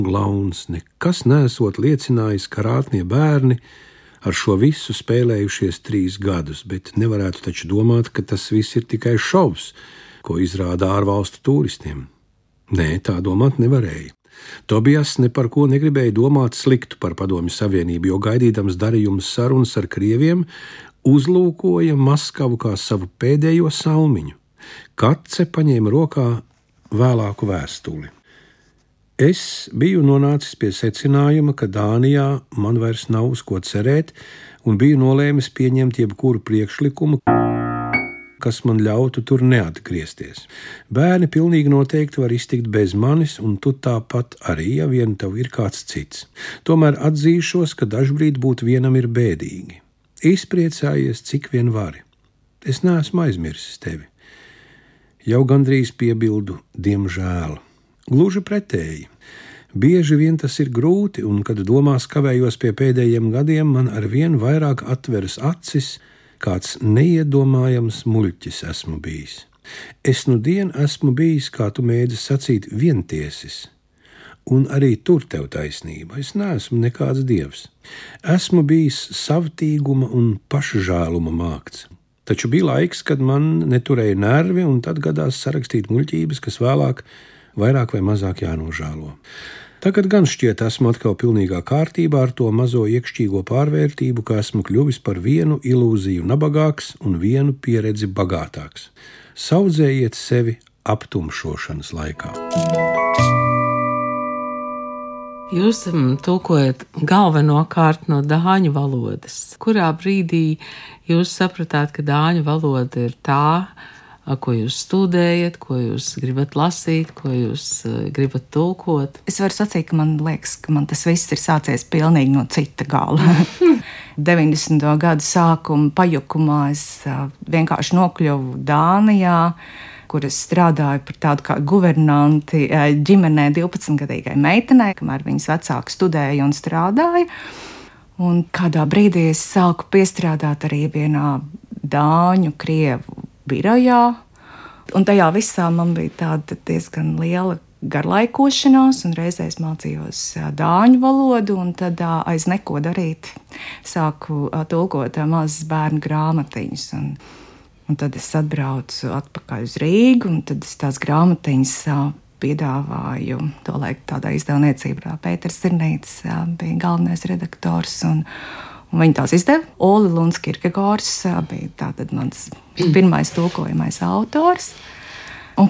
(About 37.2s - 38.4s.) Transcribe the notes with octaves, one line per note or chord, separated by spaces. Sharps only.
A#1
C#7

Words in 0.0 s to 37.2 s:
glauns, nekas nesot liecinājis, ka rātnie bērni ar šo visu spēlējušies trīs gadus, bet nevarētu taču domāt, ka tas viss ir tikai šovs, ko izrāda ārvalstu turistiem. Nē, tā domāt nevarēja. Tobijas ne par ko negribēja domāt sliktu par Padomju Savienību, jo gaidīdams darījumus sarunas ar krieviem, uzlūkoja Maskavu kā savu pēdējo salmiņu. Kace paņēma rokā vēlāku vēstuli. Es biju nonācis pie secinājuma, ka Dānijā man vairs nav uz ko cerēt, un biju nolēmis pieņemt jebkuru priekšlikumu,